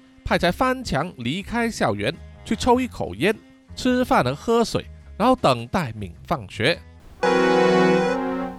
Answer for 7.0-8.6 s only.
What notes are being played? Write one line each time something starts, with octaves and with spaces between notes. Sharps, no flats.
E3 F#3 C4 F#4 A#4 B4 G#5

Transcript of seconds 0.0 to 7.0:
派才翻墙离开校园，去抽一口烟、吃饭和喝水，然后等待敏放学，